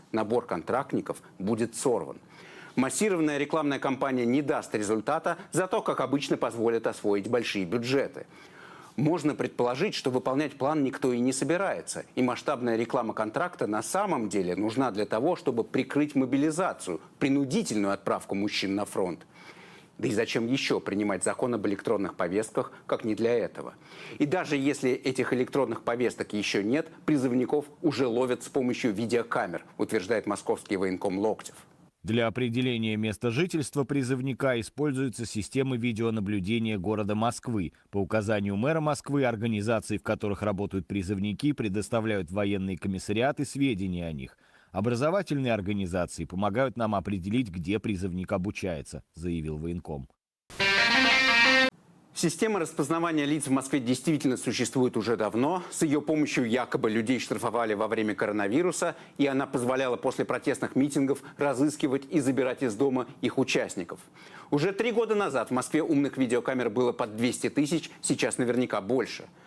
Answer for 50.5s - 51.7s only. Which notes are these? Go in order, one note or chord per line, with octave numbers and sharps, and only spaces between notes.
G3
A#3
A#3
C4
A#3
C4
A#3
C4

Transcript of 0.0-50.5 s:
Набор контрактников будет сорван. Массированная рекламная кампания не даст результата, зато, как обычно, позволит освоить большие бюджеты. Можно предположить, что выполнять план никто и не собирается. И масштабная реклама контракта на самом деле нужна для того, чтобы прикрыть мобилизацию, принудительную отправку мужчин на фронт. Да и зачем еще принимать закон об электронных повестках, как не для этого? И даже если этих электронных повесток еще нет, призывников уже ловят с помощью видеокамер, утверждает московский военком Локтев. Для определения места жительства призывника используются системы видеонаблюдения города Москвы. По указанию мэра Москвы, организации, в которых работают призывники, предоставляют военные комиссариаты сведения о них. Образовательные организации помогают нам определить, где призывник обучается, заявил военком.